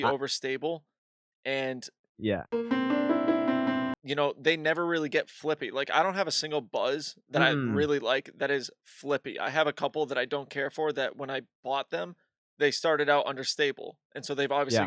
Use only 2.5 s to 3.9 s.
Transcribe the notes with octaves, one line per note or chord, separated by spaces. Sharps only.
A#3
C4
D4
E4
E4
C4
C4